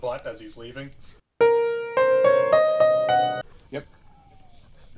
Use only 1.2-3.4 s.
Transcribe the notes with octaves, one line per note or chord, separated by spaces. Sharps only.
A#4
C5
C#5
D#5
D#5
F#5